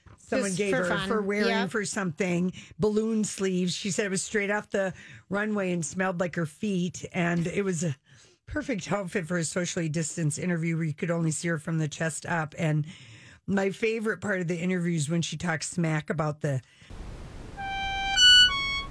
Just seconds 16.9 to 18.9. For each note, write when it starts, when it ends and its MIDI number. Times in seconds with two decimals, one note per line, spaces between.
17.59 18.16 79
18.16 18.44 90
18.50 18.79 85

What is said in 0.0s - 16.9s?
Someone gave for her fun. for wearing Yep. for something balloon sleeves. She said it was straight off the runway and smelled like her feet, and it was a perfect outfit for a socially distanced interview where you could only see her from the chest up. And my favorite part of the interview is when she talks smack about the